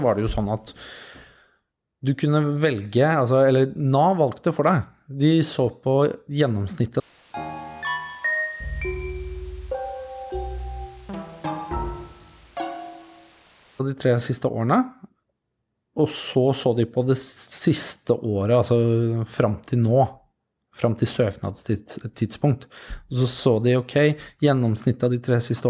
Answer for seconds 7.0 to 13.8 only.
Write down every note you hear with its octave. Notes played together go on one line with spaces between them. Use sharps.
D#2 F5 G#5
B5 C#6 A6
D#5 A#6
A1 D2
F#4 D7
C5 C#5 G5
B1 F#4 G5
E3 G3
D#3 D#4 C5 G#5 D6
A1 D2 F4 A#5 E6
E4 C#5 F5 F#5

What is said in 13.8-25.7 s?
av de tre siste årene, og så så de på det siste året, altså fram til nå. Fram til søknadstidspunkt. Så så de ok, gjennomsnittet av de tre siste